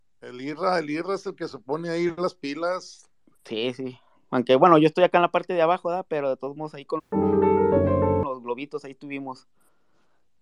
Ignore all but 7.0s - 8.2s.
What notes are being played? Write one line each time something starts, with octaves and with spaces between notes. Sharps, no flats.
F#2 D#3 G3 A4
G#4
G4
A4
A#4
F#1 F#2 D3 C#5
C5
A4